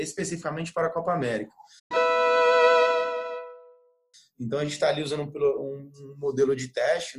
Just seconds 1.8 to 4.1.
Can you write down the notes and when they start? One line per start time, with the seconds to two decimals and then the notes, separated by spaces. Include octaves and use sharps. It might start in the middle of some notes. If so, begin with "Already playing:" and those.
1.91 B4 E5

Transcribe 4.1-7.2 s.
Então, a gente está ali usando um, um, modelo de teste.